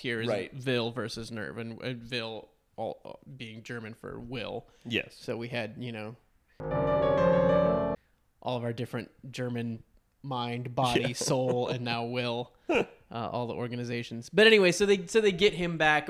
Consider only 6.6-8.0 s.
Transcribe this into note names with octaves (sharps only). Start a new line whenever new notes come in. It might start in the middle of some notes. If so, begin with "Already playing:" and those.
Already playing: G#1
F#1 D5
D5
C3
C#5
F2 C5
C#5
F#1
D5
A3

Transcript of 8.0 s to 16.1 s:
all of our different German mind, body, soul, and now will, uh, all the organizations. But anyway, so they so they get him back.